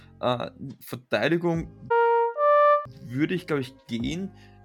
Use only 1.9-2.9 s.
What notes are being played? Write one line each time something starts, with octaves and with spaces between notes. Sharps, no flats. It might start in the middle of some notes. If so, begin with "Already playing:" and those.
Already playing: A#4
D5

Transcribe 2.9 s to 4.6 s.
würde ich, glaube ich, gehen.